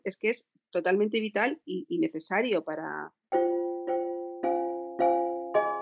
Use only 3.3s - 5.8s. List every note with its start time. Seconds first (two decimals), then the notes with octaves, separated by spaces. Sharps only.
3.32 F4 C5 G5
3.87 F4 C5 G5
4.43 C#4 F4 C5 F5 G#5
4.99 C#4 F4 C5 F5 G#5
5.54 G#4 D#5 G#5 C6